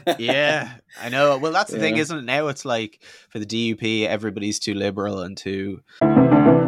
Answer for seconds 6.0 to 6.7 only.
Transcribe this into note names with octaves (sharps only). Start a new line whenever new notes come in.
D2 E4
C3 E3
D2 D4
C3 E3